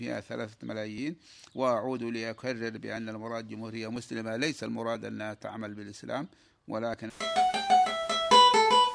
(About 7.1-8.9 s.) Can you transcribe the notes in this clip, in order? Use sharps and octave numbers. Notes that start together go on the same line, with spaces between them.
E5
F#5
G5
F#5
E5
E5
B4
A4
B4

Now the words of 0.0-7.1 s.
فيها ثلاثة ملايين. وأعود لأكرر بأن المراد جمهورية مسلمة ليس المراد أنها تعمل بالإسلام ولكن